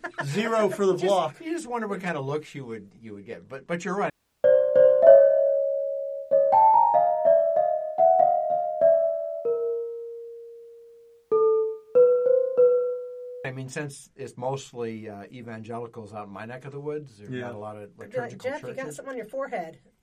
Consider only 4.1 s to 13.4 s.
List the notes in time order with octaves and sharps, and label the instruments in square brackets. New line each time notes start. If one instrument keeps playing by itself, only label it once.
[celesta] C5 D5
C5 D5
E5
C#5 D#5
C#5 D#5
G5 A5
G#5 A#5
D#5 F5
D5 E5
D#5 F5
E5 F#5
D#5 F5
D#5 F5
D5 E5
A#4
A4
B4
C5
B4